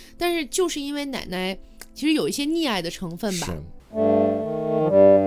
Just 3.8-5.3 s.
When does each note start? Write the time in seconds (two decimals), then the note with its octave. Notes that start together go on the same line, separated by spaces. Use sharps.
3.93 G2 A3
4.40 D#3
4.80 F3
4.87 G2 G3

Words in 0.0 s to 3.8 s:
但是就是因为奶奶其实有一些溺爱的成分吧，是